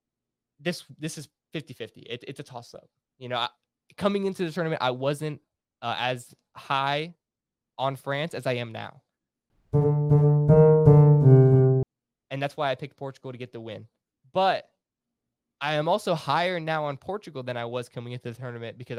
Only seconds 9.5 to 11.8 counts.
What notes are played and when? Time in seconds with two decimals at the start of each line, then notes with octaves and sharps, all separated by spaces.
9.74 D3
10.10 D3
10.49 D#3
10.86 D3
11.23 C3